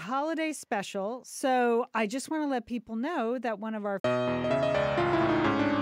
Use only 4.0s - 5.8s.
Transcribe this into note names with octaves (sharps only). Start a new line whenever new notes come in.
B2 D#5
E2
D#5
C#3 E5
D#5
C#2 D5
A1 F4
E4
A2
D#4
G#2 C#4
D4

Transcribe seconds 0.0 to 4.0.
holiday special. So I just want to let people know that one of our